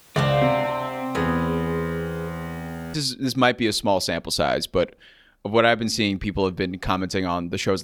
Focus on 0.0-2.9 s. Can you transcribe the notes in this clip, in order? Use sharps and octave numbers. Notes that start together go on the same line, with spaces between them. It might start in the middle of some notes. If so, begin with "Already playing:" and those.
C#2 C4 D4 F5 F#5
C3
E2 B3 G#4